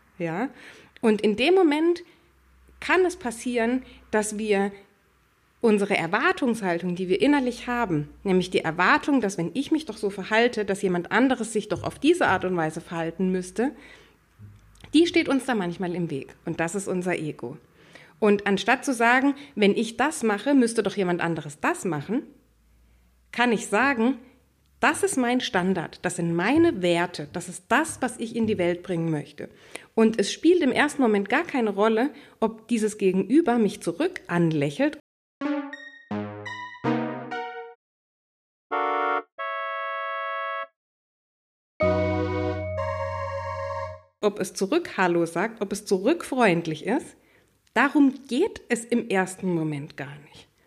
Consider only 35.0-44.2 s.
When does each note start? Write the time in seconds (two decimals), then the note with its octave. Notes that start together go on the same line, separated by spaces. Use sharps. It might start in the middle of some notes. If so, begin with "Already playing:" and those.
35.41 C#4 D4
35.73 A#6
36.11 G#2
36.46 B5 A#6 B6
36.84 C3 A#3 B3 D#4
37.31 A#4 F#5
38.72 D4 F#4 A4 A#4 F5
39.39 C#5 E5
41.80 F#2 D#4 F#4 B4 D#5 C#7
42.77 C#5 A#5 C6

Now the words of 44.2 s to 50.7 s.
ob es zurück Hallo sagt, ob es zurück freundlich ist. Darum geht es im ersten Moment gar nicht.